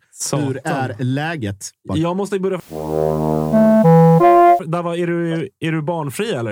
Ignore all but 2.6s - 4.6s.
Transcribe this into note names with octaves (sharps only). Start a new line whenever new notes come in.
D#2
A3
E3
F4 C#5 F5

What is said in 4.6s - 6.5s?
Dava, är, du, är du barnfri eller?